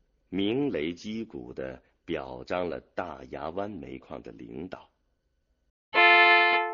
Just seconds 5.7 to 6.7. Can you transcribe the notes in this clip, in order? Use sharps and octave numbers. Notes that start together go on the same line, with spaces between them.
F4 A4